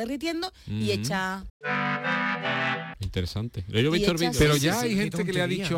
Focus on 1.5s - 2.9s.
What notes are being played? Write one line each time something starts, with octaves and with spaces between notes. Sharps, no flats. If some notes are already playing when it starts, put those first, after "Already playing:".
D3 G3 B3 B4
E3 G3 B3 C5
C3 E3 A3 C4 D5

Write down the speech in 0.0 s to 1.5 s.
derritiendo y echa...